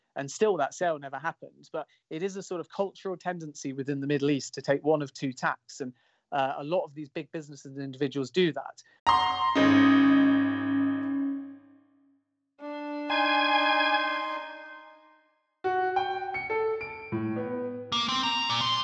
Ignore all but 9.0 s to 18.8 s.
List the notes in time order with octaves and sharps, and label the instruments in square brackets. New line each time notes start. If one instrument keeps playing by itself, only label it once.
[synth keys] F#5 [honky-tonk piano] A#5 C6
[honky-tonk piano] G#1 D#4 [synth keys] C#4
[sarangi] D4
[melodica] D#4 C6 [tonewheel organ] G#5
[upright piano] F#4
G5
C#7
A4
D7
A2
B3
[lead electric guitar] A#3
C4
A#5
A#2
C6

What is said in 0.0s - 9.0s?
And still, that sale never happened. But it is a sort of cultural tendency within the Middle East to take one of two tacks. And uh, a lot of these big businesses and individuals do that.